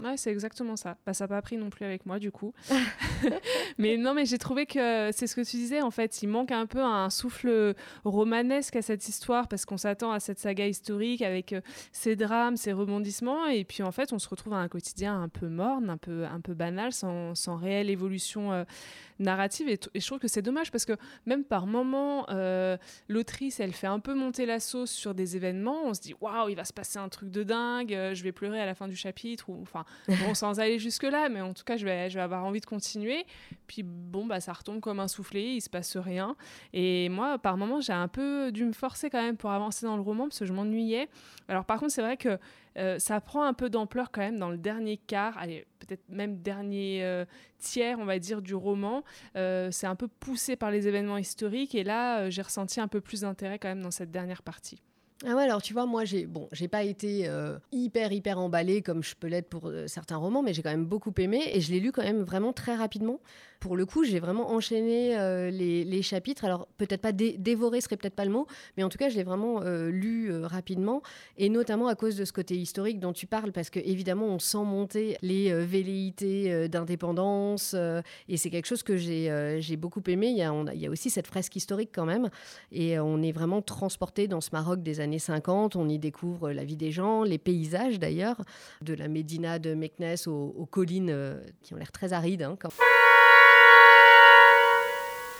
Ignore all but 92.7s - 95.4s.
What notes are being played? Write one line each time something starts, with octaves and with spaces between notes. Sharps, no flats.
A#4 B4 C#5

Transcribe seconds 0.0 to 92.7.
Ouais, c'est exactement ça. Bah, ça n'a pas pris non plus avec moi, du coup. mais non, mais j'ai trouvé que c'est ce que tu disais, en fait. Il manque un peu un souffle romanesque à cette histoire, parce qu'on s'attend à cette saga historique avec euh, ses drames, ses rebondissements, et puis en fait, on se retrouve à un quotidien un peu morne, un peu, un peu banal, sans, sans réelle évolution euh, narrative. Et, je trouve que c'est dommage, parce que même par moments, euh, l'autrice, elle fait un peu monter la sauce sur des événements. On se dit, waouh, il va se passer c'est un truc de dingue, euh, je vais pleurer à la fin du chapitre, ou enfin, bon, sans aller jusque-là, mais en tout cas, je vais, je vais avoir envie de continuer. Puis bon, bah, ça retombe comme un soufflé, il se passe rien. Et moi, par moments, j'ai un peu dû me forcer quand même pour avancer dans le roman, parce que je m'ennuyais. Alors, par contre, c'est vrai que euh, ça prend un peu d'ampleur quand même dans le dernier quart, allez, peut-être même dernier euh, tiers, on va dire, du roman. c'est un peu poussé par les événements historiques, et là, j'ai ressenti un peu plus d'intérêt quand même dans cette dernière partie. Ah ouais, alors tu vois, moi, j'ai bon, j'ai pas été euh, hyper, hyper emballée comme je peux l'être pour euh, certains romans, mais j'ai quand même beaucoup aimé et je l'ai lu quand même vraiment très rapidement. Pour le coup, j'ai vraiment enchaîné euh, les, chapitres. Alors, peut-être pas dévorer serait peut-être pas le mot, mais en tout cas, je l'ai vraiment lu rapidement et notamment à cause de ce côté historique dont tu parles, parce que évidemment, on sent monter les velléités d'indépendance et c'est quelque chose que j'ai j'ai beaucoup aimé. Il y, a, il y a aussi cette fresque historique quand même et on est vraiment transporté dans ce Maroc des années années 50. On y découvre la vie des gens, les paysages d'ailleurs, de la Médina de Meknès aux, collines euh, qui ont l'air très arides hein, quand